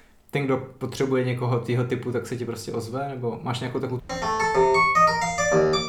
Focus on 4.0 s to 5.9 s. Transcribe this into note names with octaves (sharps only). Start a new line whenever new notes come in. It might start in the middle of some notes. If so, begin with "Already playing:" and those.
C4
A3
A4
C3
C#6
D#5
A#4
F5
D5
D#2
D6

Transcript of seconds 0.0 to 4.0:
ten, kdo potřebuje někoho tého typu, tak se ti prostě ozve, nebo máš nějakou takovou